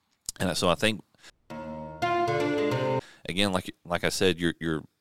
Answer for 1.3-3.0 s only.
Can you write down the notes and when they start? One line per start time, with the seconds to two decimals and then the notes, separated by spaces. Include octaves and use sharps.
1.50 D#2
2.02 F4
2.28 D3
2.40 D4
2.58 G#3
2.71 C3